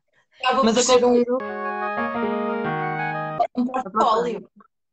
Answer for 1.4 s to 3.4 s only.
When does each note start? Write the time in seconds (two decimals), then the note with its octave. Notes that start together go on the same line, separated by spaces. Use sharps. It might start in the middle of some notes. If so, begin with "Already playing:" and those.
Already playing: G#3 C#5
1.48 F#4
1.64 G#5
1.81 D#5
1.97 A#3 C#5
2.15 A#3 A#4
2.23 G#3
2.31 D#5
2.47 A#4
2.64 D#3 F#4
2.82 F#5
2.98 G#5
3.14 D#5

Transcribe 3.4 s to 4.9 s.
um portfólio.